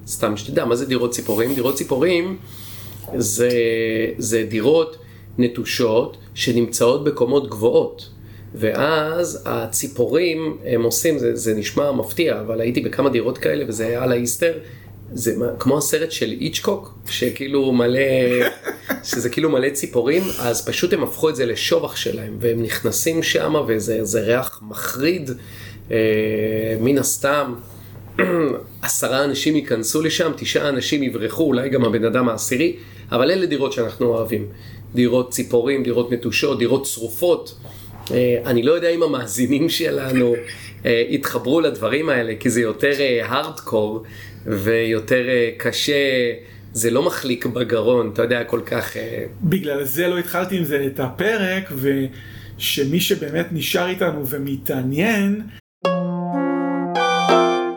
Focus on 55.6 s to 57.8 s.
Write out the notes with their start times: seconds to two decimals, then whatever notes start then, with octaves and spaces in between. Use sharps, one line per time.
55.85 F3 C#5
56.32 C#4
56.95 B4 G5 G#5 D6
57.29 C4 F4 A#4 E5